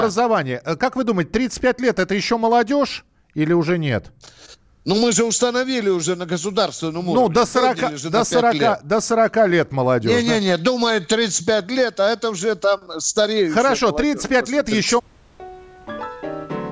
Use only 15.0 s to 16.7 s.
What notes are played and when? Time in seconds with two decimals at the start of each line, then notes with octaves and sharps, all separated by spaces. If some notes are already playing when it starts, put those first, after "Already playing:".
15.40 F#4
15.87 A2 D4 D6 G#6
15.99 B4 A5 E6
16.23 D#3 C#4 D4 G4 D#5
16.50 D3 E3 F#3 A3 C4